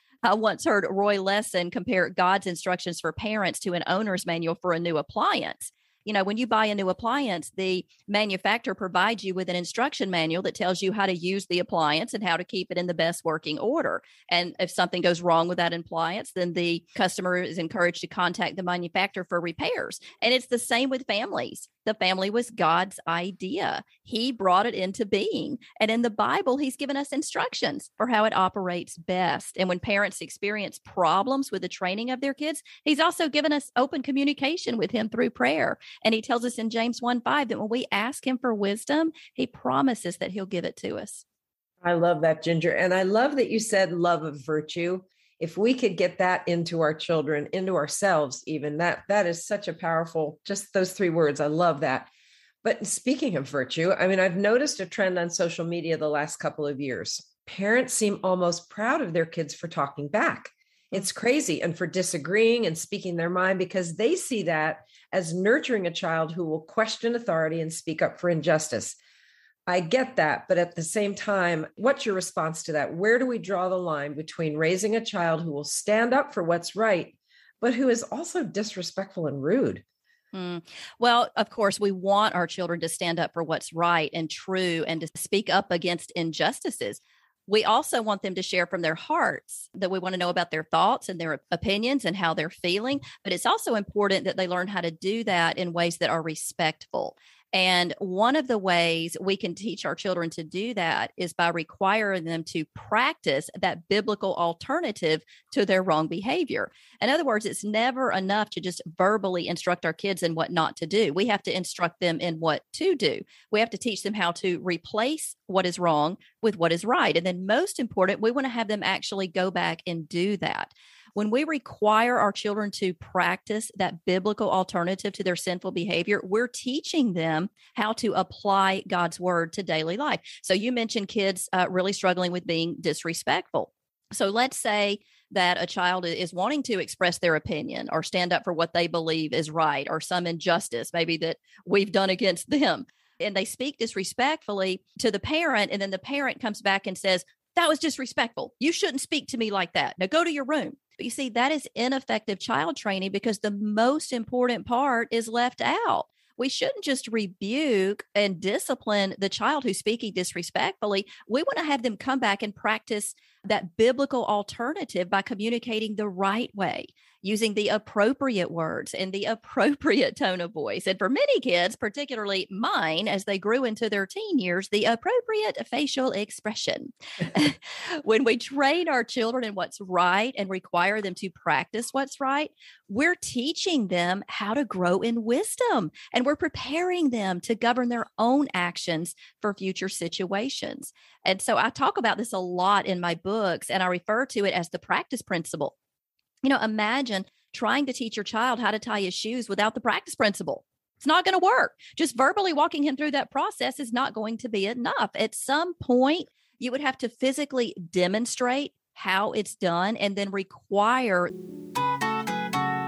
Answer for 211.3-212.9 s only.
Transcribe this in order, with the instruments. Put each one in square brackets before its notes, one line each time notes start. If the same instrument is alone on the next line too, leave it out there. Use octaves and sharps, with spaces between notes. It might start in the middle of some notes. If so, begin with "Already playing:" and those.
Already playing: [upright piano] F3 G#3 F#4
D4
[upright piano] C#3 [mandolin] G#4 B4
[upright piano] A3 [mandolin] F#4 A4
[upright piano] F#3 [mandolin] G#4 B4
[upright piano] C#3 [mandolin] F#4 A4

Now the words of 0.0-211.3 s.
I once heard Roy Lessin compare God's instructions for parents to an owner's manual for a new appliance you know, when you buy a new appliance, the manufacturer provides you with an instruction manual that tells you how to use the appliance and how to keep it in the best working order. And if something goes wrong with that appliance, then the customer is encouraged to contact the manufacturer for repairs. And it's the same with families. The family was God's idea. He brought it into being. And in the Bible, He's given us instructions for how it operates best. And when parents experience problems with the training of their kids, He's also given us open communication with Him through prayer. And He tells us in James 1 5 that when we ask Him for wisdom, He promises that He'll give it to us. I love that, Ginger. And I love that you said love of virtue if we could get that into our children into ourselves even that that is such a powerful just those three words i love that. But speaking of virtue i mean i've noticed a trend on social media the last couple of years. Parents seem almost proud of their kids for talking back. It's mm-hmm. crazy and for disagreeing and speaking their mind because they see that as nurturing a child who will question authority and speak up for injustice I get that. But at the same time, what's your response to that? Where do we draw the line between raising a child who will stand up for what's right, but who is also disrespectful and rude? Mm. Well, of course, we want our children to stand up for what's right and true and to speak up against injustices We also want them to share from their hearts that we want to know about their thoughts and their opinions and how they're feeling. But it's also important that they learn how to do that in ways that are respectful. And one of the ways we can teach our children to do that is by requiring them to practice that biblical alternative to their wrong behavior. In other words, it's never enough to just verbally instruct our kids in what not to do. We have to instruct them in what to do. We have to teach them how to replace what is wrong with what is right. And then, most important, we want to have them actually go back and do that. When we require our children to practice that biblical alternative to their sinful behavior, we're teaching them how to apply God's word to daily life. So you mentioned kids uh, really struggling with being disrespectful. So let's say that a child is wanting to express their opinion or stand up for what they believe is right or some injustice maybe that we've done against them. And they speak disrespectfully to the parent, and then the parent comes back and says, That was disrespectful. You shouldn't speak to me like that. Now go to your room. But you see, that is ineffective child training because the most important part is left out. We shouldn't just rebuke and discipline the child who's speaking disrespectfully. We want to have them come back and practice that biblical alternative by communicating the right way, using the appropriate words and the appropriate tone of voice. And for many kids, particularly mine, as they grew into their teen years, the appropriate facial expression. when we train our children in what's right and require them to practice what's right, we're teaching them how to grow in wisdom and we're preparing them to govern their own actions for future situations. And so I talk about this a lot in my books and I refer to it as the practice principle. You know, imagine trying to teach your child how to tie his shoes without the practice principle. It's not going to work. Just verbally walking him through that process is not going to be enough. At some point, you would have to physically demonstrate how it's done and then require